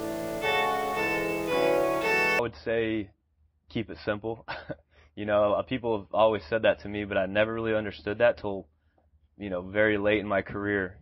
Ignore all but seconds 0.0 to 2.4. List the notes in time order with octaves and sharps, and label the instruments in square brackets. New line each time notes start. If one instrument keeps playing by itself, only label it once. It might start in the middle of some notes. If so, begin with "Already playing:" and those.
Already playing: [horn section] A2 E3 A3 D4
[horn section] C#3 G#3 C#4 F#4 [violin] A4
[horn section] G#2 E3 G#3 [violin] A4
[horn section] D3 F#3 C#4 E4 [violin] B4
[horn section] E3 G#3 B3 F#4 [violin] A4